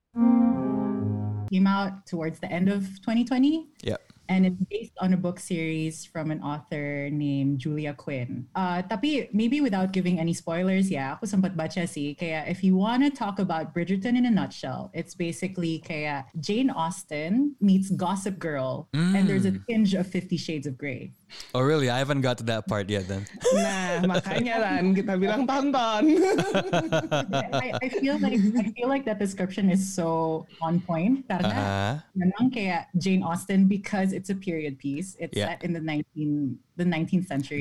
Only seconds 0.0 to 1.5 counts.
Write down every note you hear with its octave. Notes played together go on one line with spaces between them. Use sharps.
A#3 C4
C3 G#3
G#2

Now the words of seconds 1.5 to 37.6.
Came out towards the end of 2020. Yep. And it's based on a book series from an author named Julia Quinn. Uh, tapi maybe without giving any spoilers, ya, aku sempat baca sih, kayak if you want to talk about Bridgerton in a nutshell, it's basically kayak Jane Austen meets Gossip Girl, and there's a tinge of Fifty Shades of Grey. Oh, really? I haven't got to that part yet then. Nah, makanya lan kita bilang tonton. I, I feel like I feel like that description is so on point karena Uh-huh. memang kayak Jane Austen because it's a period piece. It's Yeah. set in the 19 the 19th century.